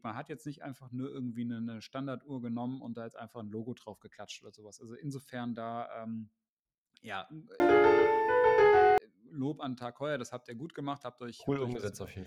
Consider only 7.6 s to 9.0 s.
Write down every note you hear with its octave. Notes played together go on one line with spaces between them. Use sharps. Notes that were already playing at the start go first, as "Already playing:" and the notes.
Already playing: D4 F4
G#4
A4
A4
B4
A4
G#4
F#4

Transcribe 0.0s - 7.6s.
Man hat jetzt nicht einfach nur irgendwie eine, eine Standarduhr genommen und da jetzt einfach ein Logo drauf geklatscht oder sowas. Also insofern da ähm, ja,